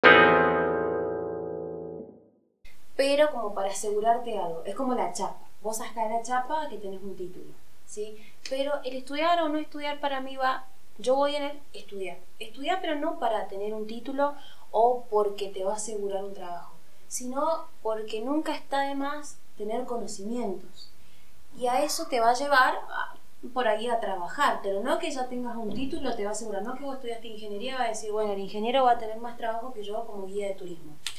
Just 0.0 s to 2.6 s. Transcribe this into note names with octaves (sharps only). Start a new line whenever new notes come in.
A1 E2 F3 B3 C4 D#4